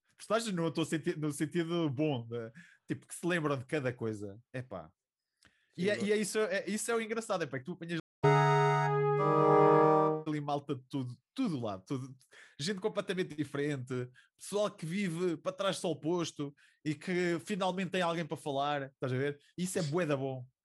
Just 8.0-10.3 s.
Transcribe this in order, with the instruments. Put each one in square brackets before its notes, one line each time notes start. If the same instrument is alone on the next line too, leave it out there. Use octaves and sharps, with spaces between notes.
[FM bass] D3 [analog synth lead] G#4 [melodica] E5 F#5 A#5
[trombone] D#3 [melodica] G3 G4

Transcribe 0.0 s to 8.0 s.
Personagens não estou no sentido bom, de- tipo que se lembram de cada coisa. É pá. E, é, e é isso, é, isso é o engraçado, é pá, que tu apanhas